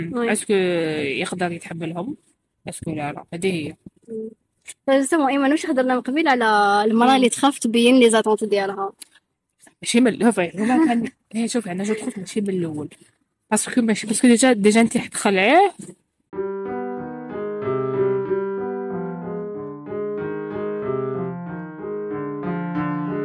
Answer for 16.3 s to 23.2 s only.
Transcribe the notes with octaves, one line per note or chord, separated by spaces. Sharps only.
G3
B3
D#3
G#3
C3
G3
G3
B3
F3
G#3
D3
G#3
D#3
G#3
C3
F3
D#3
G#3
D3
F3
D3
G#3